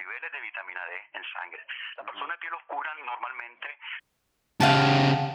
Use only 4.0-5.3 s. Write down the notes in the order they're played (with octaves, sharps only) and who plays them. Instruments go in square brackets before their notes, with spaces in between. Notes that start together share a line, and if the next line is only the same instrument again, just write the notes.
[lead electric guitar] C#3 G4 [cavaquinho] F5 F#5 A5